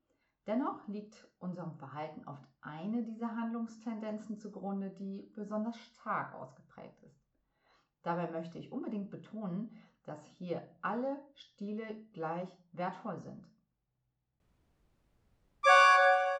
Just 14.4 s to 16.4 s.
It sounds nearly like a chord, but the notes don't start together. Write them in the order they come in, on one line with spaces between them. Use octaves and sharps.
D6 C#5 F#5